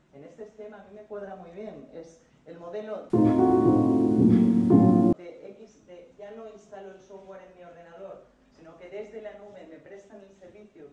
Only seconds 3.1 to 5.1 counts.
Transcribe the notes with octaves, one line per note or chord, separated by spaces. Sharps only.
A2 A3 C4 D#4 F4
F#4
A2 A3 C4 D#4 F4
A2 F#3 A#3 C#4
A2 F#3 A#3 C#4 F4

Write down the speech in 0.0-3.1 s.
En este esquema a mí me cuadra muy bien. Es el modelo